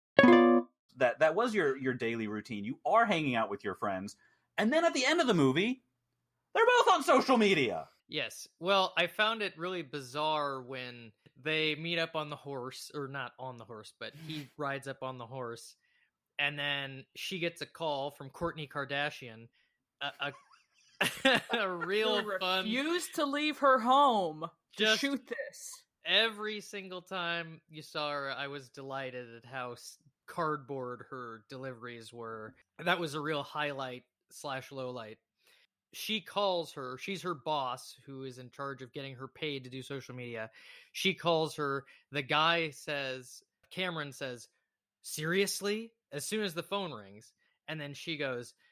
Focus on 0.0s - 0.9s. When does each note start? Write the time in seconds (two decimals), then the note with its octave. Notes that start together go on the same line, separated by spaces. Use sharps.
0.19 C#5
0.23 B3
0.28 F4
0.33 D5